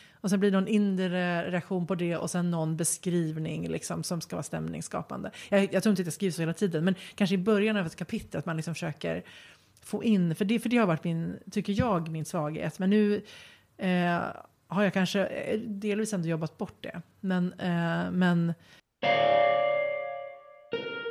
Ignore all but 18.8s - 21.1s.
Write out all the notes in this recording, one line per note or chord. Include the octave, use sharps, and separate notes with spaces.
C#5 D5 F5
A#4